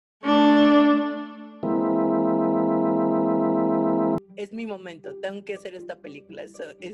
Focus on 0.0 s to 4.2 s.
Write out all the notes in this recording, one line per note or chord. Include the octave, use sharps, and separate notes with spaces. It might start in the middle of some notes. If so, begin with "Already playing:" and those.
A3 D4
E3 G#3 A#3 C4 E4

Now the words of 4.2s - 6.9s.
es mi momento, tengo que hacer esta película.